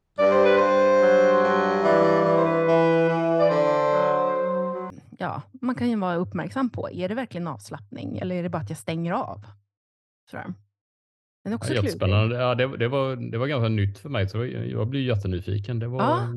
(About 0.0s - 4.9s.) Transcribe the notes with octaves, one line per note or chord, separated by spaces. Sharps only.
G2 D5
C5
B4
G2 C5
F#3
G2
E3 D5
D5
E3
C5
B4
E3
E3
D5
D3 C5
F#3
F#3
F#3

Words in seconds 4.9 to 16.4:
ja, man kan ju vara uppmärksam på, är det verkligen avslappning eller är det bara att jag stänger av? Sådär. Den är också ja, jättespännande. Ja, det, det, var, det var ganska nytt för mig, så jag blir jättenyfiken. Det var ja.